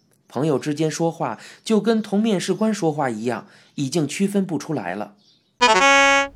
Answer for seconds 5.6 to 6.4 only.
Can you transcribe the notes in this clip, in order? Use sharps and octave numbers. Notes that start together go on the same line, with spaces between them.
B3
A3
F#3
C#4